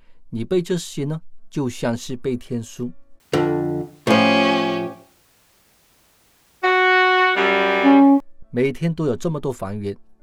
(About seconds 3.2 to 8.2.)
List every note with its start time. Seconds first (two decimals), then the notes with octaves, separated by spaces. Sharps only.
3.33 F2 D3
4.07 A2 F3 C#4 G4
6.63 F#4
7.34 F#2 G3
7.83 C#4